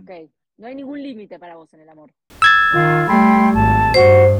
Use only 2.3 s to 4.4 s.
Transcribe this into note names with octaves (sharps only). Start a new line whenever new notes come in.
E6 G#6 A6
D#3 F4
G3 A3 G5 B5 C6
G#1 A5
G2 F#4 C5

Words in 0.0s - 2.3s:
Ok. No hay ningún límite para vos en el amor.